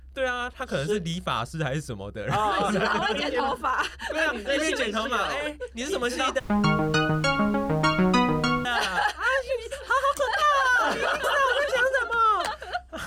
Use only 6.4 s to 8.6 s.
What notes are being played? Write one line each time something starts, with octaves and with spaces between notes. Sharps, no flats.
G#3
D#3 C#6 F6
D#3
D#3 D#6 F#6
D#3
C#4 C#6 F6
G#3
C#4
D#3
D#4 C#6 F6
F#3
B3 B5 D#6
D#3
B3 C#6 F6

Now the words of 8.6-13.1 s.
啊，好好可怕、啊！你不知道我在想什么？